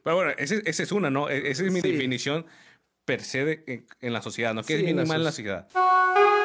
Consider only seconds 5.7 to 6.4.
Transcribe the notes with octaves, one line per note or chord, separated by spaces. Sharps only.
F#4
G#4